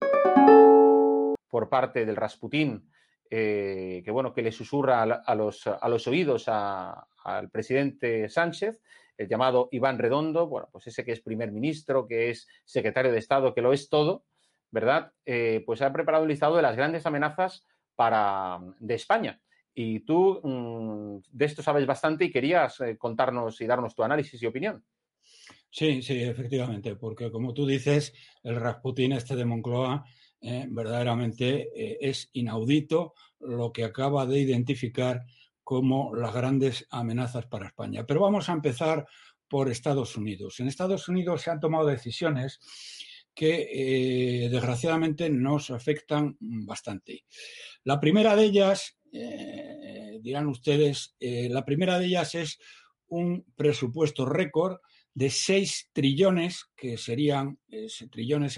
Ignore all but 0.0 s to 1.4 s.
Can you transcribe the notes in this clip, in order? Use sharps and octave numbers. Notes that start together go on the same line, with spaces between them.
C#5
D5
F#4
C#4
A4